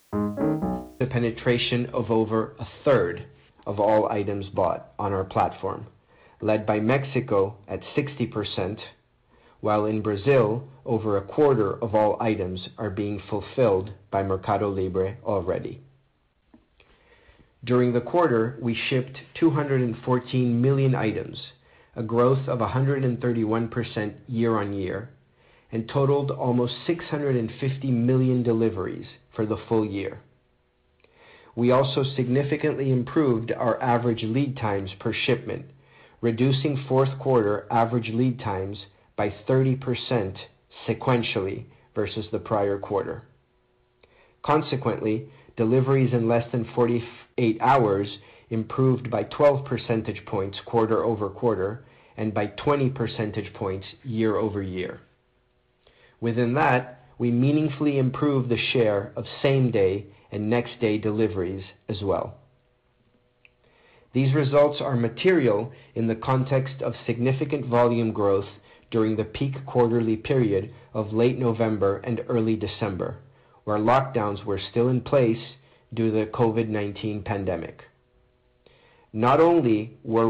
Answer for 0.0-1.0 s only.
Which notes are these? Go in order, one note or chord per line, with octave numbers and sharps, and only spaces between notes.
G#2
D#3 A3 C#4
B1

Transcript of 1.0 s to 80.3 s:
a penetration of over a third of all items bought on our platform, led by Mexico at 60%, while in Brazil, over a quarter of all items are being fulfilled by MercadoLibre already. During the quarter, we shipped 214 million items, a growth of 131% year-on-year, and totaled almost 650 million deliveries for the full year. We also significantly improved our average lead times per shipment, reducing fourth quarter average lead times by 30% sequentially versus the prior quarter. Consequently, deliveries in less than 48 hours improved by 12 percentage points quarter-over-quarter and by 20 percentage points year-over-year. Within that, we meaningfully improved the share of same-day and next-day deliveries as well. These results are material in the context of significant volume growth during the peak quarterly period of late November and early December, where lockdowns were still in place due to the COVID-19 pandemic. Not only were